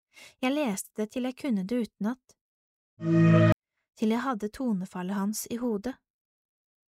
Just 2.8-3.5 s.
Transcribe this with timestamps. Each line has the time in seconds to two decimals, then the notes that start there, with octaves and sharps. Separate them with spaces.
2.97 A2 E3 D#5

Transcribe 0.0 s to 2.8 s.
Jeg leste det til jeg kunne det utenat,